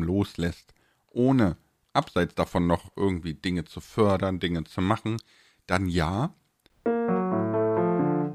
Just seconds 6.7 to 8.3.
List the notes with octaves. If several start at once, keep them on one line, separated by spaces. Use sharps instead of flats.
A#3
F#3
A2
A3
F3
D3